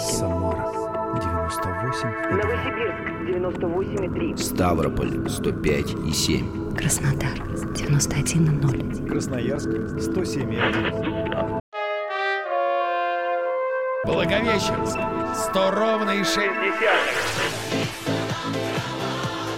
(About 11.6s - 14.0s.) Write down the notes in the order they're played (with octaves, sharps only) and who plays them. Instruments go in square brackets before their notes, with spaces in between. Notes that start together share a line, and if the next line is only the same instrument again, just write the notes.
[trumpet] G#4 [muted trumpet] D#5
[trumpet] G4
[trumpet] F4 [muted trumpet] C#5
[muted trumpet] C5